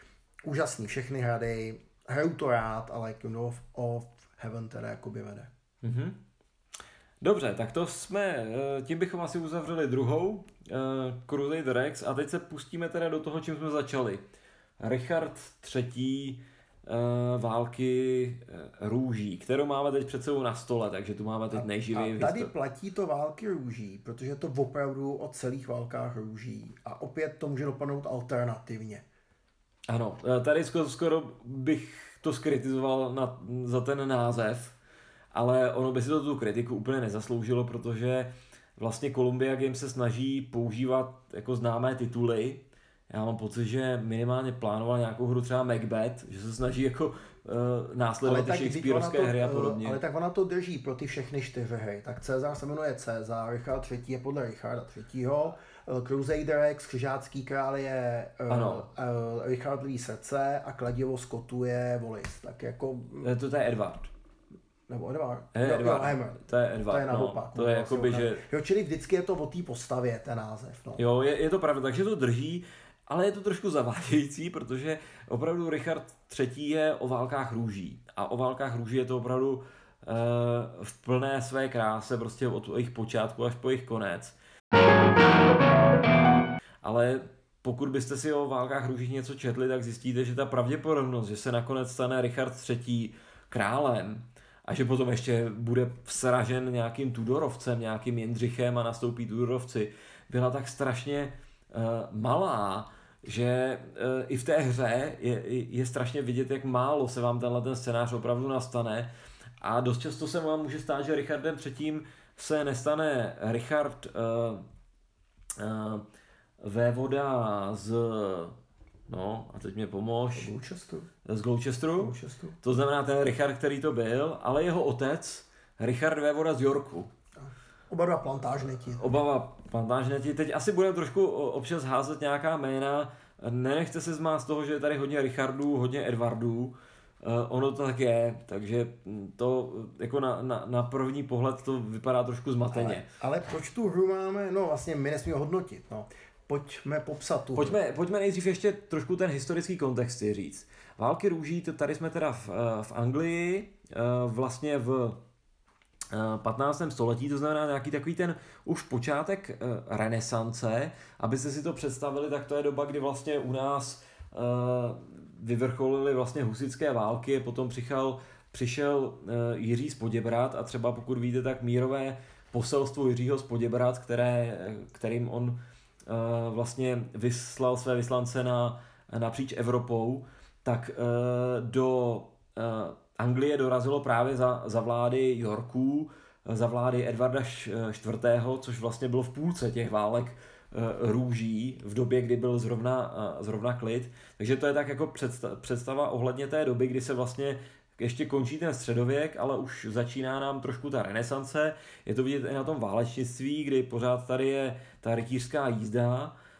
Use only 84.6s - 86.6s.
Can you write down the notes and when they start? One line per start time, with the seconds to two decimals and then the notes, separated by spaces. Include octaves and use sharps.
84.73 G#2 F#3 C#4 A#4
84.88 G#4
85.02 G#4
85.16 F#2 E3 A#3 D#4 F#4 A#4
85.38 A#4
85.49 B4
85.60 E2 C#3 C#4 C#5
85.71 E5
85.81 C#5
85.93 B4
86.03 E2 B2 A#3 E5
86.25 F#5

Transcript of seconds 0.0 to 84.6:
Úžasný, všechny hrady, hraju to rád, ale Kingdom of, Heaven teda jakoby vede. Mhm. Dobře, tak to jsme, eh, tím bychom asi uzavřeli druhou uh, Crusader Rex a teď se pustíme teda do toho, čím jsme začali. Richard III. Uh, války uh, růží, kterou máme teď před sebou na stole, takže tu máme teď nejživěji. A tady platí to války růží, protože to opravdu o celých válkách růží. A opět to může dopadnout alternativně. Ano, tady skoro, skoro bych to skritizoval na, za ten název, ale ono by si to tu kritiku úplně nezasloužilo, protože vlastně Columbia Games se snaží používat jako známé tituly. Já mám pocit, že minimálně plánoval nějakou hru třeba Macbeth, že se snaží jako uh, následovat ty Shakespeareovské hry a eh, podobně. Ale tak ona to drží pro ty všechny čtyři hry. Tak Cezar se jmenuje Cezar, Richard III. je podle Richarda III. Eh, Crusader X, křižácký král je ano. Uh, Richard Lee srdce a kladivo Scottu je Wallis. Tak jako... To, to je Edward. Nebo Edward. Je, Edward. Jo, Hammer. To je Edward. To je naopak. No, to je jako by, že... Jo, čili vždycky je to o té postavě, ten název. No. Jo, je, je to pravda, takže to drží, ale je to trošku zavádějící, protože opravdu Richard III. je o válkách růží. A o válkách růží je to opravdu uh, v plné své kráse, prostě od jejich počátku až po jejich konec.